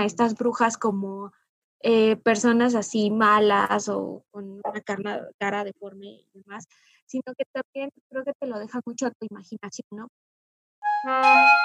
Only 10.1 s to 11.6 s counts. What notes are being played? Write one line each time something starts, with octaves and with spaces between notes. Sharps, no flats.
G#5
C4
G#5
F5